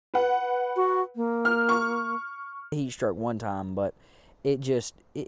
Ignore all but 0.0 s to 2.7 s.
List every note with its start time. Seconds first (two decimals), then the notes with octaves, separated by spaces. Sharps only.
0.14 B4 F#5
0.76 F#4
1.16 A#3
1.45 F6
1.69 C#6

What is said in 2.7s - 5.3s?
heat stroke one time, but it just it,